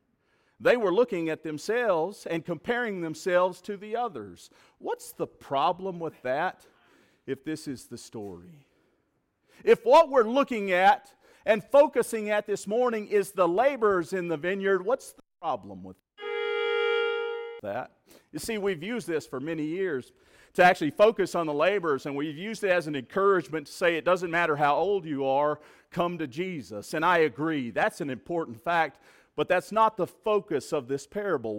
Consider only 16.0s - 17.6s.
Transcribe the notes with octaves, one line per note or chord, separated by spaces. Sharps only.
G#4 A#4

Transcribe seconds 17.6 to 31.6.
that? You see, we've used this for many years to actually focus on the laborers, and we've used it as an encouragement to say it doesn't matter how old you are, come to Jesus. And I agree, that's an important fact. But that's not the focus of this parable.